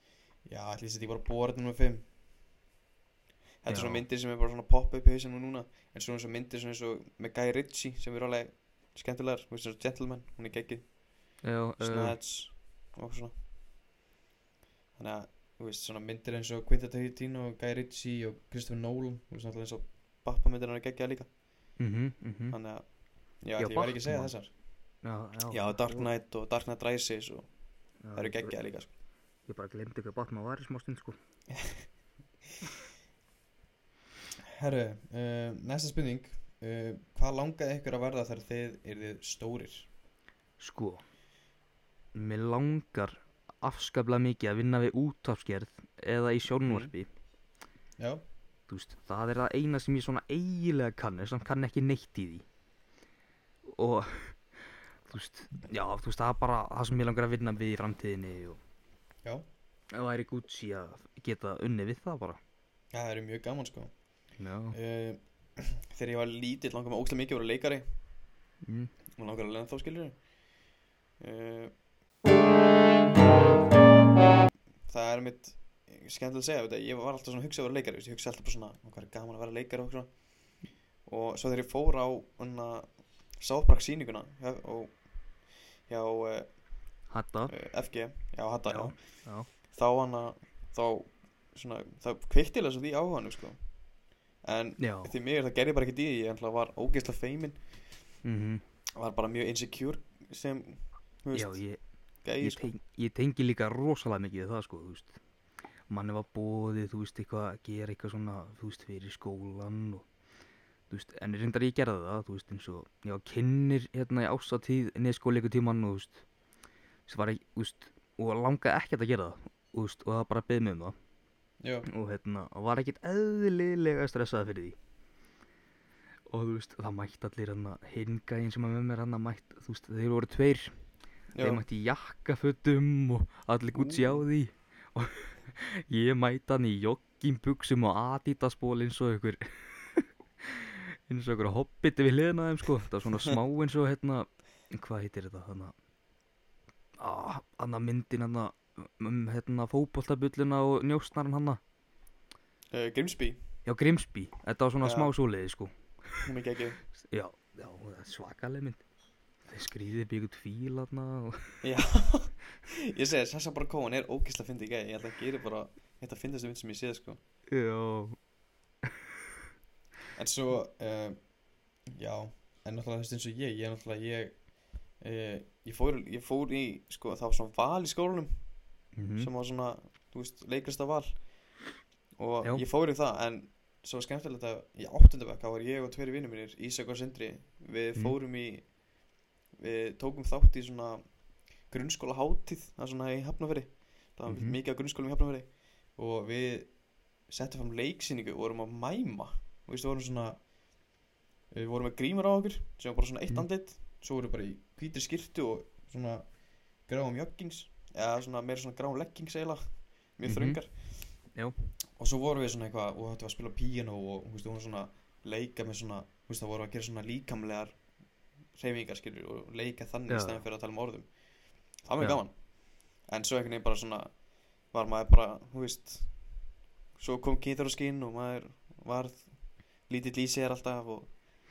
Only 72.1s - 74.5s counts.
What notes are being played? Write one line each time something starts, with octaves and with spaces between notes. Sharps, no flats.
D3 G#3 A3 G4 D5
G2 C3 D#3 A4
A#2 G#3 C#4 D5
G2 D#3 F#3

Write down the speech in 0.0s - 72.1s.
Já, ætli þess að ég bara borat nummer 5 Þetta er Já. svona myndir sem er bara svona pop up í hausinu núna. En svona svona myndir svona eins og með Guy Ritchie sem er alveg skemmtilegar. Þú veist svona Gentleman, hún er geggið Já, Snatch og svona. Þannig að, þú veist, svona myndir eins og Quentin Tarantino og Guy Ritchie og Christopher Nolan Þú veist náttúrulega eins og Batman myndir hann er geggjað líka. Mhm, mhm. Þannig að, já, Já, ætli ég var ekki að segja Batman. þessar. Já, já. Dark Knight og Dark Knight Rises og það eru geggjað líka sko. Ég bara glemdi hvað Batman var í smá stund sko. Herru, uh, næsta spurning. Uh, Hvað langaði ykkur að verða þegar þið eruð stórir? Sko Mér langar afskaplega mikið að vinna við útafskerð eða í sjónvarpi. Já, Þú veist, það er það eina sem ég svona eiginlega kann en samt kann ekki neitt í því. Og þú veist, já, þú veist, það er bara það sem ég langar að vinna við í framtíðinni og já. Það væri Gucci að geta unni við það bara. Já, það eru mjög gaman sko. Já, uh, Þegar ég var lítill mig óslega mikið að vera leikari. Mm, og langar að lena þá skilur uh,